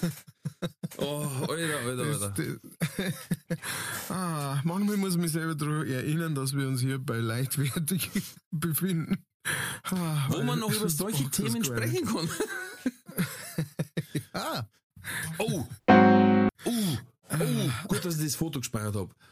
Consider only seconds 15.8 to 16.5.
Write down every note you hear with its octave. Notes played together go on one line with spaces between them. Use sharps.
G#2 F#3 C4 F#4 C5